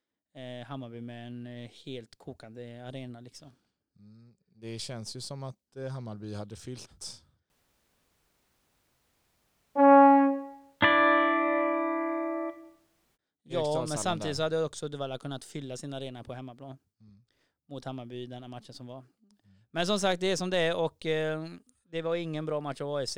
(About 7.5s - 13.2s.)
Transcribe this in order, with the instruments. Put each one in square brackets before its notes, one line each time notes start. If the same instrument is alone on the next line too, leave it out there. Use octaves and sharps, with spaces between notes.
[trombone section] C#4
[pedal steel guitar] D4 E4 D5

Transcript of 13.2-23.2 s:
Ja, men samtidigt så hade också Uddevalla kunnat fylla sin arena på hemmaplan. Mm. mot Hammarby i denna matchen som var. Men som sagt, det är som det är och eh, det var ingen bra match av AFC.